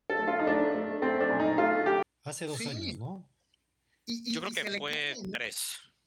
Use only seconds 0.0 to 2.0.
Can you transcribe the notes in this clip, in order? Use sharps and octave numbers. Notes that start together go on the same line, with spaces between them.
A4
A3
F4
D#4
A3 D4
A3
A3 C4
D4
A#2
D#4
A3 F4
D3 G4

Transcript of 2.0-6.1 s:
hace dos años, ¿no? yo creo que fue tres,